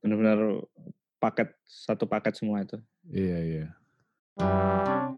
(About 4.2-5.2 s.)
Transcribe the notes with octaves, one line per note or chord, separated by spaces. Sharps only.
F#2 E3 F#3 G3
C3 C#4 D4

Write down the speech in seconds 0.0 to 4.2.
benar-benar paket satu paket semua itu. Iya iya.